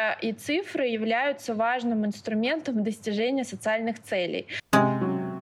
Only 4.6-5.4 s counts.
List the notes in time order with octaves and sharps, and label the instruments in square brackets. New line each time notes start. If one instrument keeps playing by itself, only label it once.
[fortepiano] C3 [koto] G#3
[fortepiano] F#3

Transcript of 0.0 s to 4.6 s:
и цифры являются важным инструментом достижения социальных целей.